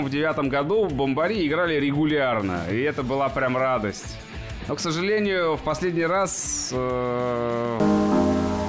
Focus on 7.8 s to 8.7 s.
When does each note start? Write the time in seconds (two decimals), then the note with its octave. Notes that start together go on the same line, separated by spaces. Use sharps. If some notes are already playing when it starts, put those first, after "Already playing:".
Already playing: F2 D#3 G#3
8.12 F2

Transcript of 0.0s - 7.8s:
в девятом году бомбари играли регулярно, и это была прям радость. Но, к сожалению, в последний раз э,